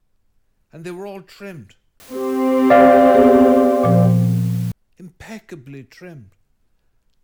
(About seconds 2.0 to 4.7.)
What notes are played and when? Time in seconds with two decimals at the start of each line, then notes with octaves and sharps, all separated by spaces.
2.14 C4 G4
2.70 D5 F5
3.14 B3 G#4
3.84 A#2 F3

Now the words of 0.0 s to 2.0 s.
And they were all trimmed,